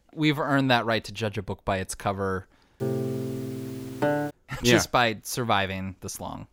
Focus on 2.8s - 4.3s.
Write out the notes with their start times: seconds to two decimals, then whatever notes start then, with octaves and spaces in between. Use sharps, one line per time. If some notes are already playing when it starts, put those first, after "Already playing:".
Already playing: A2 C3
4.02 D3